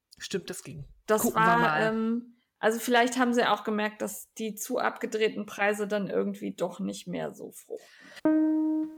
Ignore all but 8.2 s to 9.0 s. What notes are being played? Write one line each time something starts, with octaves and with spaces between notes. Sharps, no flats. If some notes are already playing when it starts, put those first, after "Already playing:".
D#4